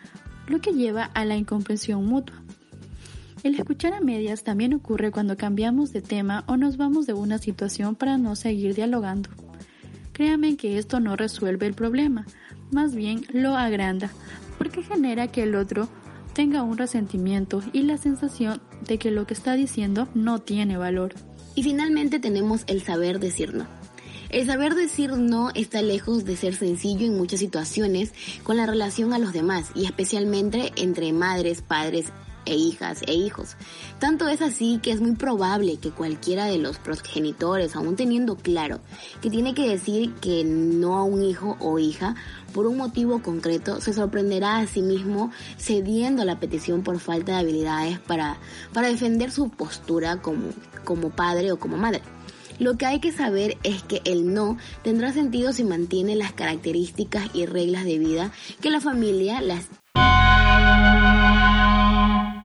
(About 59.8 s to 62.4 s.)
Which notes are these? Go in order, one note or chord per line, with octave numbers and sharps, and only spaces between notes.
F1 G#3 F#5